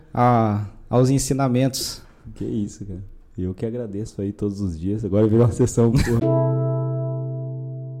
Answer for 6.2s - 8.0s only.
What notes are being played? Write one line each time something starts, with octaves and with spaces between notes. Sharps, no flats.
C3 E4 G#4 A4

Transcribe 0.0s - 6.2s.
a, aos ensinamentos. Que isso, cara. Eu que agradeço aí todos os dias. Agora virou uma sessão